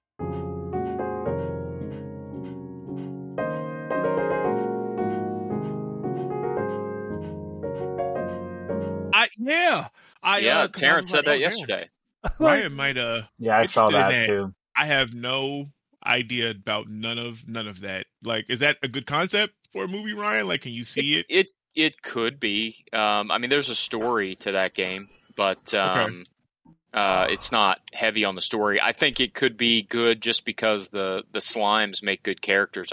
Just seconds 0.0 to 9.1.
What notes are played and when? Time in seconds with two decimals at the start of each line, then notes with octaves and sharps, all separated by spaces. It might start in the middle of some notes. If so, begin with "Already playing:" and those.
0.19 F2 C#3 F#3 G#4
0.73 A#2 G#3 C#4 F#4
0.99 G#4 C5
1.25 F2 C3 D#3 A#4 C#5
1.78 C#3 G#3 C4 D#4
2.32 C3 F#3 C#4
2.85 C#3 F#3 C#4
3.38 D#3 A#3 C#4 C5 D#5
3.90 D#3 F#3 C#4 C5 D#5
4.04 A#4 C#5
4.17 G#4 C5
4.30 G#4 C5
4.44 A#2 G#3 C#4 F#4 A#4
4.97 G#2 F3 A#3 D#4 F#4
5.50 C3 D#3 G#3 G#4
6.03 C#3 F3 A#3 C#4 F#4
6.17 F#4
6.30 G#4
6.43 F#4 A#4
6.56 G#2 F#3 C#4 G#4 C5
7.09 F2 D#3 G#3 D#4
7.63 C#3 F#3 C#4 A#4 C#5
7.80 F#4 A#4
7.98 C#5 F5
8.15 F#2 F3 A#3 C5 D#5
8.68 F#2 D#3 G#3 A#4 C#5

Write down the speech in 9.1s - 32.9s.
I, yeah. I, yeah, uh, 'cause I Karen said like, that oh, yesterday. Ryan might uh Yeah, I saw that that. too. I have no idea about none of none of that. Like, is that a good concept for a movie, Ryan? Like, can you see it? It it could be. Um, I mean, there's a story to that game, but um, uh, it's not heavy on the story. I think it could be good just because the the slimes make good characters.